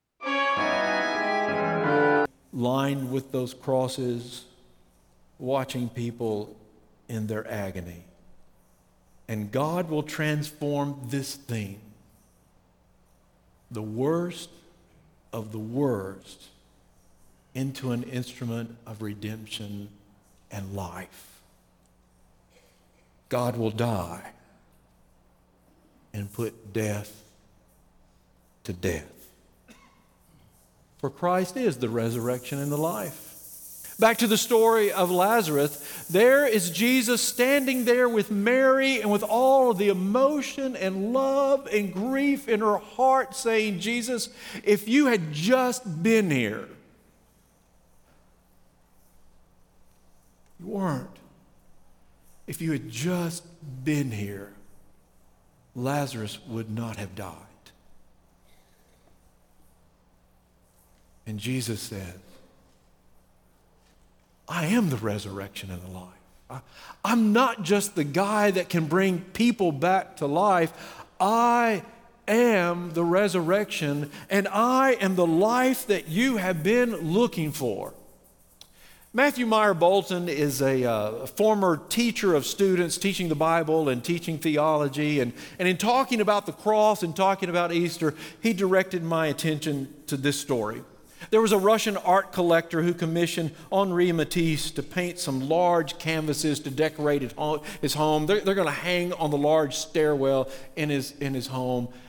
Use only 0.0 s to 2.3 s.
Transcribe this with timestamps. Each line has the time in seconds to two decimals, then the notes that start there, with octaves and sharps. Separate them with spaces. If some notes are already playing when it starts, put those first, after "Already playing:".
0.22 C#4 C#5 D6
0.57 G3 B3 D#4 E4 F#4 G#5
1.15 G#3 G4
1.48 E3 G3 C#4
1.84 D3 E4 F4 G4 B4 F5 G5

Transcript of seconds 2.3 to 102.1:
lined with those crosses, watching people in their agony. And God will transform this thing, the worst of the worst, into an instrument of redemption and life. God will die and put death to death. For Christ is the resurrection and the life. Back to the story of Lazarus, there is Jesus standing there with Mary and with all of the emotion and love and grief in her heart, saying, Jesus, if you had just been here, you weren't. If you had just been here, Lazarus would not have died. And Jesus said, I am the resurrection and the life. I'm not just the guy that can bring people back to life. I am the resurrection and I am the life that you have been looking for. Matthew Myer Boulton is a, uh, former teacher of students teaching the Bible and teaching theology. And, and in talking about the cross and talking about Easter, he directed my attention to this story. There was a Russian art collector who commissioned Henri Matisse to paint some large canvases to decorate his home. They're, they're going to hang on the large stairwell in his, in his home.